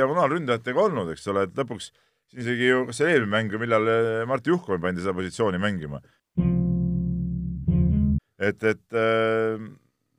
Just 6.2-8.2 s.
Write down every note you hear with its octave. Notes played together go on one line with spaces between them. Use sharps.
C#2 C3 F3
F1 D#2 C#3 F3
G#3